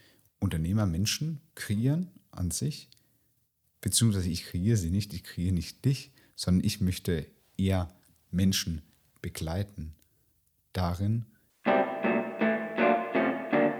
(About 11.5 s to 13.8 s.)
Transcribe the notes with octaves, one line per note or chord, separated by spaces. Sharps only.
C#2 B2 G3 C4 E4
C2 A#2 F#3 A3
A2 E3 A3
A#2 F#3 A3 D4 F4
C3 F3 A3 C#4
D#2 D3 F#3 A#3 D4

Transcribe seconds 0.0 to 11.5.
Unternehmer Menschen kreieren an sich, beziehungsweise ich kreiere sie nicht, ich kreiere nicht dich, sondern ich möchte eher Menschen begleiten darin,